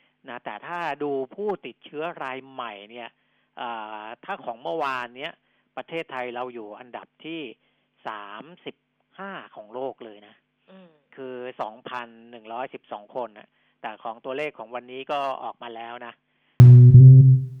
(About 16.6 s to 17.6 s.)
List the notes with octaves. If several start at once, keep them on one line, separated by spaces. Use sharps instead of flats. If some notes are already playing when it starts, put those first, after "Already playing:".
Already playing: B2
B2
C3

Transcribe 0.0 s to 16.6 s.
นะแต่ถ้าดูผู้ติดเชื้อรายใหม่เนี่ยถ้าของเมื่อวานเนี้ยประเทศไทยเราอยู่อันดับที่สามสิบห้าของโลกเลยนะคือสองพันหนึ่งร้อยสิบสองคนนะแต่ของตัวเลขของวันนี้ก็ออกมาแล้วนะ